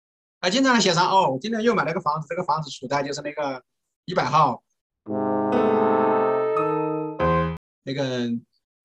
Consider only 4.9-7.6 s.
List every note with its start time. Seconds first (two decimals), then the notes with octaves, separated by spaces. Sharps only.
5.08 G#2 C3
5.52 A3 B3 D#4 A4
6.57 D#3 D#6
7.20 E2 C5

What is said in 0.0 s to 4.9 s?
啊，经常的写上哦，我今天又买了个房子，这个房子处在就是那个一百号，